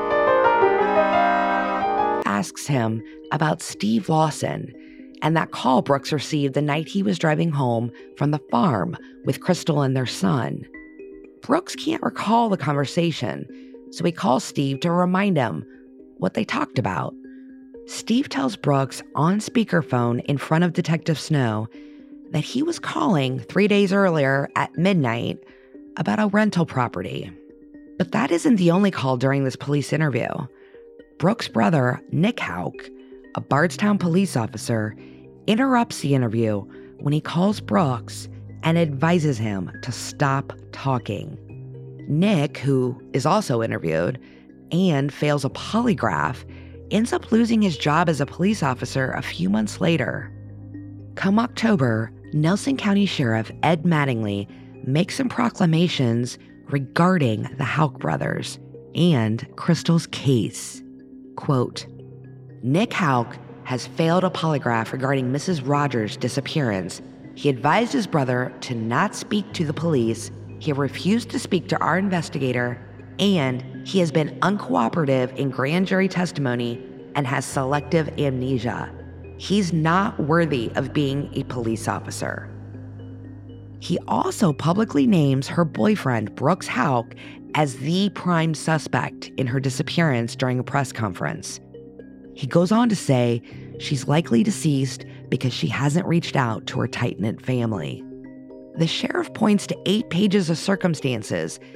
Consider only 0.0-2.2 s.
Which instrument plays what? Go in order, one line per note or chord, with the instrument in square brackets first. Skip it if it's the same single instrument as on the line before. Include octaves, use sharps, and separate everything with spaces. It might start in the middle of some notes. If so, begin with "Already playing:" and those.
Already playing: [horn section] A#2 G#3 D4
[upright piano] D5
C5
A#4
G4
[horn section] G3 C4 D#4 [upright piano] G#4
[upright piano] D#5
F5
[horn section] A#2 G#3 D4 [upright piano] G5
[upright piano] G#5